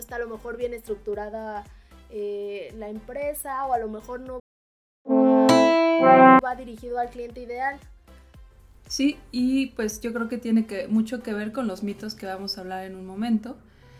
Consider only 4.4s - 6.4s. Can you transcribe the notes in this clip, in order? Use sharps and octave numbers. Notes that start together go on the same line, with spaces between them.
A3 C4
E4
C3 E3 F#3 C4